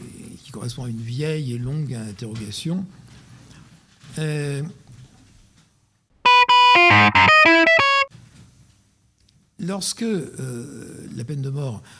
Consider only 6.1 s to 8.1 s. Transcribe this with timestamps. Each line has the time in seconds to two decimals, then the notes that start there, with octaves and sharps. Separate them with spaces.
6.26 B4
6.49 B4
6.75 F4
6.90 G#2
7.15 F#2
7.28 D#5
7.46 E4
7.67 E5
7.80 C#5